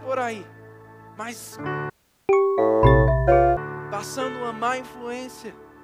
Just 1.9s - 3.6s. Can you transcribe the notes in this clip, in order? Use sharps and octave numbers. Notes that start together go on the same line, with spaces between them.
G4 C#6
A2 F5
A#1 C3 G4 B5 A6
E5
F4 G#4 B4 C#5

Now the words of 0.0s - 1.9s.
por aí, mas